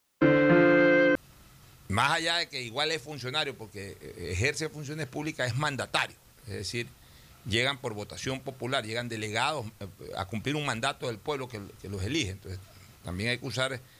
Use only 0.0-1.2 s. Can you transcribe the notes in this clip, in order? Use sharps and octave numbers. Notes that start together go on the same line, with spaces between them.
D3 C5
F3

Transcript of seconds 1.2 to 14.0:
más allá de que igual es funcionario porque eh, ejerce funciones públicas, es mandatario. Es decir, llegan por votación popular, llegan delegados eh, a cumplir un mandato del pueblo que, los elige. Entonces, también hay que usar